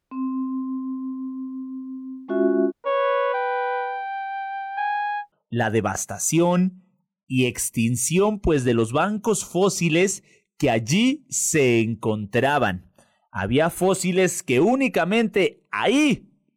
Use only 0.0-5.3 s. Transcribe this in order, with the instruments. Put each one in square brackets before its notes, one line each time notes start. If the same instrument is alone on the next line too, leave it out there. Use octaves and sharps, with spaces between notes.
[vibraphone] C4
G#3 C#4 F4 F#4 E5
[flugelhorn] B4 [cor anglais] C#5
[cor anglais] G5
[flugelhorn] G#5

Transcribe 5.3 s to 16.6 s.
la devastación y extinción pues de los bancos fósiles que allí se encontraban. Había fósiles que únicamente ahí